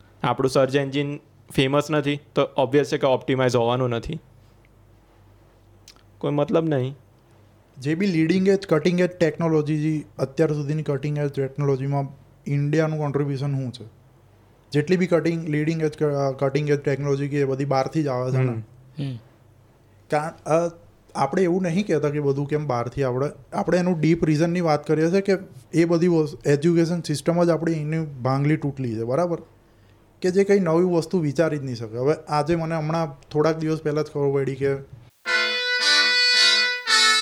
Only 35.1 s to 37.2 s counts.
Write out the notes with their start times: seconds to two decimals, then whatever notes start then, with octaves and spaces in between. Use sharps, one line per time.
35.26 A3 F4 B4
35.79 A3 D4 F#4 B4
36.34 A3 F4
36.87 B3 F#4 A4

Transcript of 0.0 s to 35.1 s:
આપણું સર્ચ એન્જિન ફેમસ નથી, તો ઓબ્વિયસ છે કે ઓપ્ટિમાઇઝ હોવાનું નથી. કોઈ મતલબ નહીં. જે બી leading edge cutting edge technology અત્યાર સુધીની કટિંગ એજ ટેકનોલોજીમાં ઇન્ડિયાનું કોન્ટ્રીબ્યુશન શું છે? જેટલી બી cutting leading edge cutting edge technology કે એ બધી બહારથી જ આવે છે ને. કારણ આપણે એવું નહીં કહેતા કે બધું કેમ બહારથી આપણે આપણે એનું ડીપ રીઝનની વાત કરીએ છીએ કે એ બધી એજ્યુકેશન સિસ્ટમ જ આપણી એની ભાંગલી તૂટલી છે બરાબર? કે જે કંઈ નવી વસ્તુ વિચારી જ નહીં શકે. હવે આજે મને હમણાં થોડાક દિવસ પહેલાં જ ખબર પડી કે